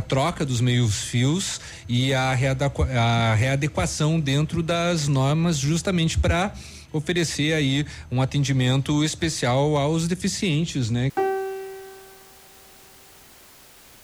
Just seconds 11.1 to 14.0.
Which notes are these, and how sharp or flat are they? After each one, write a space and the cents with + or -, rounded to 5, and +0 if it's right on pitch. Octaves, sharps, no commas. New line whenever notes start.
G4 -30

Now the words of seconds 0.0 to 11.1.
A troca dos meios fios e a, readequa- a readequação dentro das normas justamente para oferecer aí um atendimento especial aos deficientes, né?